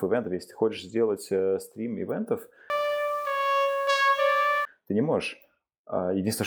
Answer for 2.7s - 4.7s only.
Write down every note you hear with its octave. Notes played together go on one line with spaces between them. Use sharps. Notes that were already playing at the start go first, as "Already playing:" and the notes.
Already playing: D5
C#5
C#5
D5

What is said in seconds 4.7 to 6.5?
ты не можешь. А единственное,